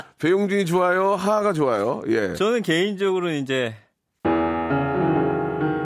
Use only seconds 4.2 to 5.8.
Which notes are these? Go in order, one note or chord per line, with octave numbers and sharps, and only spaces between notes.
E2 E3
C#3
F#3
E3
D#3
C#3
D#3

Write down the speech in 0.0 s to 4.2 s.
배용준이 좋아요? 하하가 좋아요? 예. 저는 개인적으로 이제